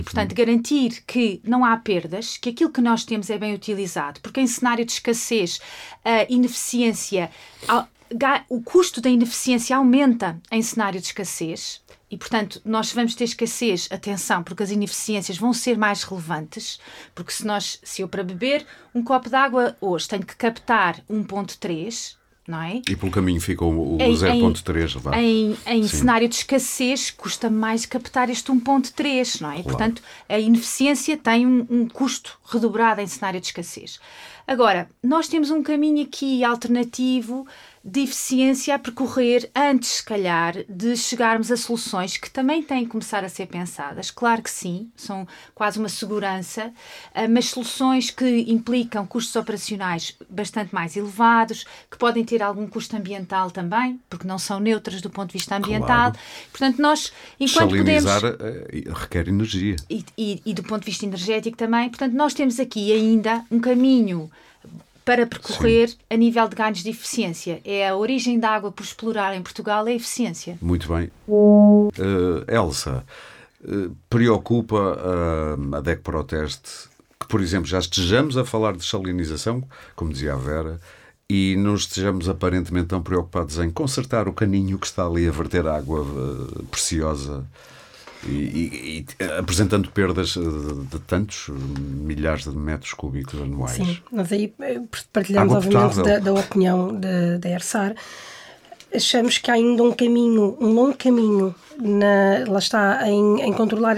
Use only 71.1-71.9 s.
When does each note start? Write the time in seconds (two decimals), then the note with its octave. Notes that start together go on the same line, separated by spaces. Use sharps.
71.30 G#3